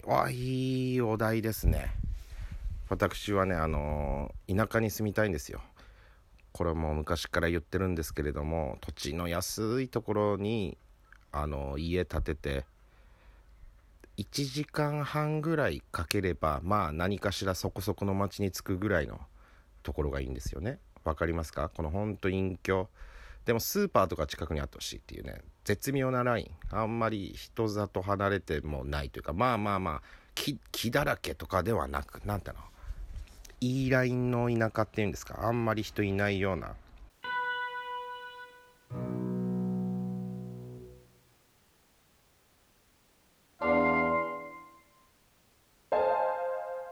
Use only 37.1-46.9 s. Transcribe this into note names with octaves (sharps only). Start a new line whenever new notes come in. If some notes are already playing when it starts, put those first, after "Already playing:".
B4
B1 B2
E2 D4 F5 C6
C5 D#5 F5 G#5 A5